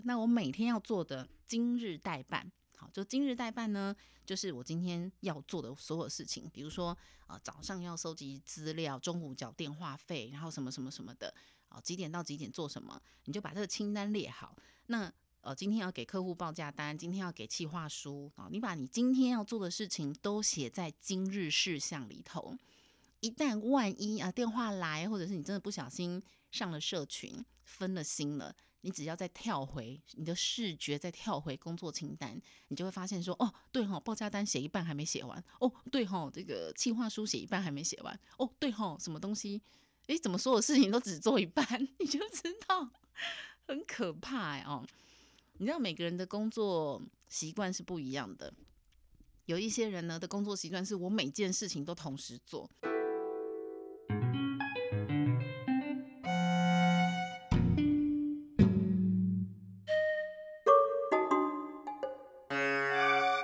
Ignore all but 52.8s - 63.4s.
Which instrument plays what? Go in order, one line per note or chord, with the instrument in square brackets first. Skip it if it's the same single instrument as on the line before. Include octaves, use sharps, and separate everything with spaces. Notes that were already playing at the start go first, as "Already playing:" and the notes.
[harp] E4 F#4 G4 A4 B4
[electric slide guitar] G#2
B2
C#4
G#5
B4
G#2
D3
B2
C5
C4
D4
[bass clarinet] F3 [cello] F#5
[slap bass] D#1 F2 A#2
D4
G#2 F#3 G#3
[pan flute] D#5
[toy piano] A4 A#4 C#5 C#6 D6
D#4 F#4 D#5 G#5 A5 D#6
D4 F#4 C6 D#6
G#5
C5
[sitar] C#3
[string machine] F#5 D6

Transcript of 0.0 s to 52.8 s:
那我每天要做的今日代办，好，就今日代办呢，就是我今天要做的所有事情，比如说啊早上要收集资料，中午缴电话费，然后什么什么什么的，啊几点到几点做什么，你就把这个清单列好。那呃今天要给客户报价单，今天要给企划书啊，你把你今天要做的事情都写在今日事项里头。一旦万一啊电话来，或者是你真的不小心上了社群分了心了，你只要再跳回你的视觉，再跳回工作清单，你就会发现说哦对哈，报价单写一半还没写完，哦对哈，这个计划书写一半还没写完，哦对哈，什么东西？诶，怎么所有事情都只做一半？你就知道很可怕哦。你知道每个人的工作习惯是不一样的。有一些人呢的工作习惯是我每件事情都同时做。